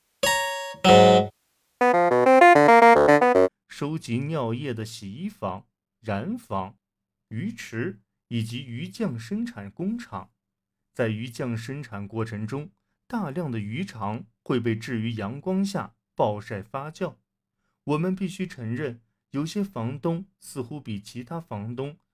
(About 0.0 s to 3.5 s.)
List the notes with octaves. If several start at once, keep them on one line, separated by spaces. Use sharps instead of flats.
C#5 A#5
G#2 F#3
B3
F3
B2
C4
F4
D3
A#3
A#3
D2
D3
B3
F#2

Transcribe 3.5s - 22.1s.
收集尿液的洗衣房、染坊、鱼池以及鱼酱生产工厂。在鱼酱生产过程中，大量的鱼肠会被置于阳光下暴晒发酵。我们必须承认，有些房东似乎比其他房东